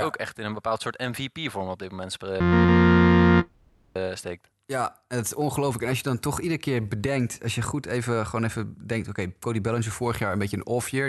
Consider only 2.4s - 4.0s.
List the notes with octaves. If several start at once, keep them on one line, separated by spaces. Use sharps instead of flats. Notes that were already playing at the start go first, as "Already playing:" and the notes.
Already playing: F2 F3
A#3
A#3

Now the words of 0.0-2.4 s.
ook echt in een bepaald soort MVP-vorm op dit moment